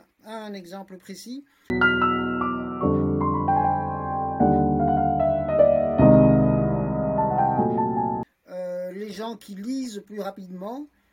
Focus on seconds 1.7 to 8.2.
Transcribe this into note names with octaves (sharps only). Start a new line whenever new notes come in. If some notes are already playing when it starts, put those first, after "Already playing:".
Already playing: E2 B2 F#3 B6
F6
E6
D6
F2 D3 G3 C#6
C6
B5
G5
G#5
G5
D#2 D3 G3 F#5
F5
F#5
F5
E5
D#5
D5
C2 C3 D#3 G#3 D#5
A5
F#5
G5
A#2 F#3 A3 G#5
A5
G#5